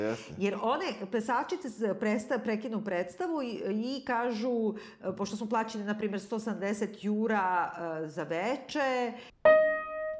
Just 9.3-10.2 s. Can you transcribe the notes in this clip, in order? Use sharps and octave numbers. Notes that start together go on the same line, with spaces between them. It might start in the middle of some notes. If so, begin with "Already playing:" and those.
D#5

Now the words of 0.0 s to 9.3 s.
jeste. Jer one, plesačice presta, prekinu predstavu i, i kažu, pošto smo plaćeni, na primjer, 170 jura uh, za veče,